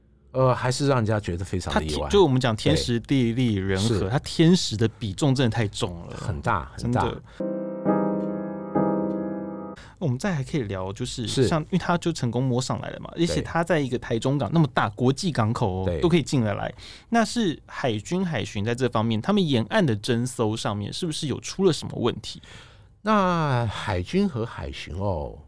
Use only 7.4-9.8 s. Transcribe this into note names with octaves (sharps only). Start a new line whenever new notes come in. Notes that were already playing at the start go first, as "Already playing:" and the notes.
Already playing: E3 G3 C4 D#4
E3 G3 C4 D#4 G#4
E3 G3 C4 D#4 G#4